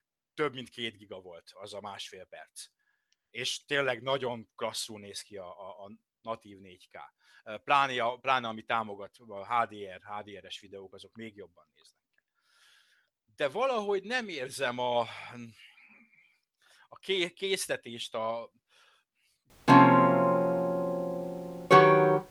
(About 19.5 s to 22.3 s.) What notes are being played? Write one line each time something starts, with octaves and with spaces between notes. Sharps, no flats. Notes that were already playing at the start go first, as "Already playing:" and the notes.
C3 F3 F#3 A#3 C4 C#4
D#3 F#3 G4 B4 C#5